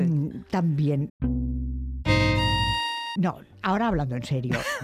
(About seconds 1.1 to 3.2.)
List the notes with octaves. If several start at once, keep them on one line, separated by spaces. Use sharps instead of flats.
C2 B3
A1 G2 B2 D#4 C5
A#5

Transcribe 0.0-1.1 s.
mm, también.